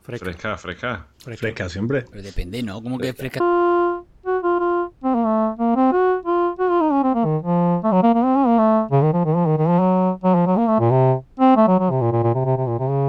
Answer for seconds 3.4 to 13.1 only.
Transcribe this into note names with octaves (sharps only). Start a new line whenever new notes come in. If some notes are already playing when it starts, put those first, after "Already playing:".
Already playing: F4
F#4
F4
F4
C4
A#3
A3
A#3
C4
F#4
F4
F#4
F4
D#4
C#4
C4
A#3
D#3
F3
A3
F#3
A#3
A#3
C4
C#4
A#3
A3
C#3
D#3
F3
D#3
F3
D#3
D#3
F3
F#3
F#3
F3
F#3
A#3
A3
A#2
C3
C4
A3
F#3
F#3
C3
A#2
A#2
A#2
C3
C3
C3
A#2
C3
C#3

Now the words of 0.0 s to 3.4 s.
fresca. Fresca, fresca. fresca. Fresca siempre. Pero depende, ¿no? ¿Cómo que fresca